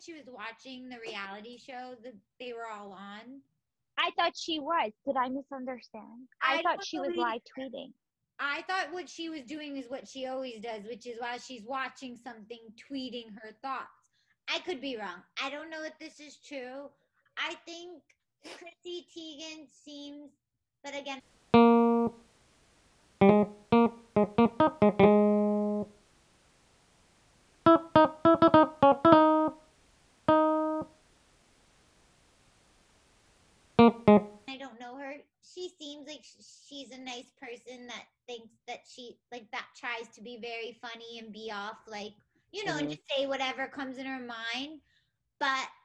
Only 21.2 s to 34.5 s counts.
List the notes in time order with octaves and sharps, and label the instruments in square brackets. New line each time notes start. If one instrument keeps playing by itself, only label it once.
[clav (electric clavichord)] A#3
G3
G#3
A#3
G#3
A#3
D#4
G#3
G3
G#3
E4
D#4
E4
E4
D#4
C#4
E4
D#4
D#4
A#3
G#3